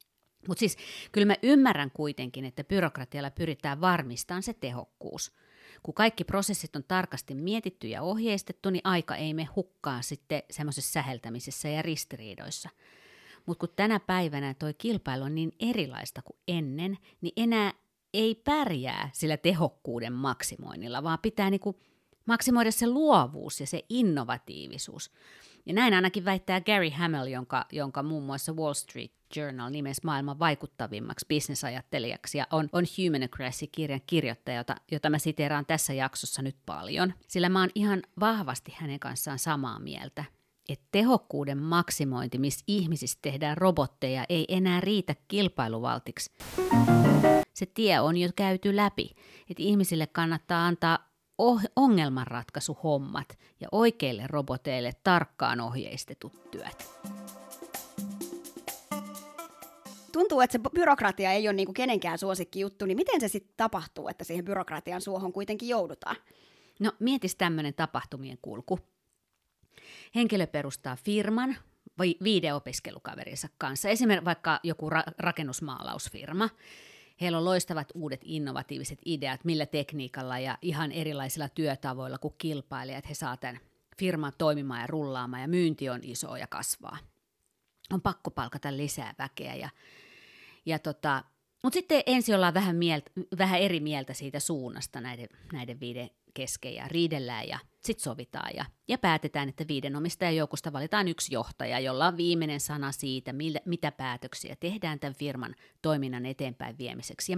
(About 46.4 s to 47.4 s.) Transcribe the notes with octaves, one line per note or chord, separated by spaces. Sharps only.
F#4
A#2 A#3 C#4 A#5
A#2 D#3 A#3 F4 F5
D3 D#3 G3 G#3 A#3 C#4
D#4 G4 D#5 F#5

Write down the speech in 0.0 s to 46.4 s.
Mutta siis kyllä mä ymmärrän kuitenkin, että byrokratialla pyritään varmistamaan se tehokkuus– kun kaikki prosessit on tarkasti mietitty ja ohjeistettu, niin aika ei me hukkaa sitten semmoisessa säheltämisessä ja ristiriidoissa. Mutta kun tänä päivänä toi kilpailu on niin erilaista kuin ennen, niin enää ei pärjää sillä tehokkuuden maksimoinnilla, vaan pitää niinku maksimoida se luovuus ja se innovatiivisuus. Ja näin ainakin väittää Gary Hamel, jonka, jonka muun muassa Wall Street Journal nimesi maailman vaikuttavimmaksi bisnesajattelijaksi ja on, on Humanocracy-kirjan kirjoittaja, jota, jota mä siteeraan tässä jaksossa nyt paljon. Sillä mä oon ihan vahvasti hänen kanssaan samaa mieltä, että tehokkuuden maksimointi, missä ihmisistä tehdään robotteja, ei enää riitä kilpailuvaltiksi.